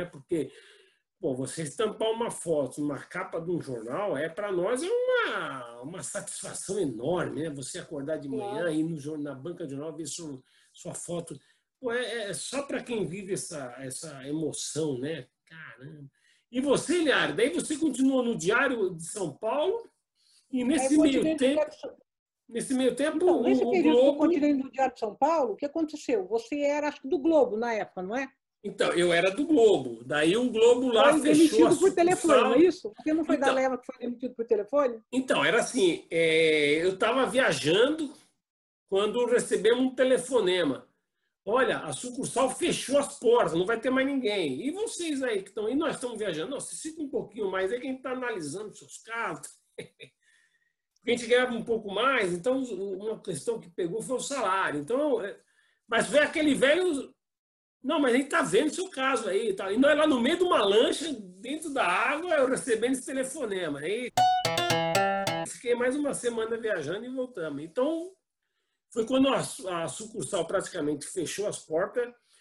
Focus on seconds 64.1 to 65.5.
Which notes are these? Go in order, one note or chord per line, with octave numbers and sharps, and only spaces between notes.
F#5
E3
F4
E3
G3
E3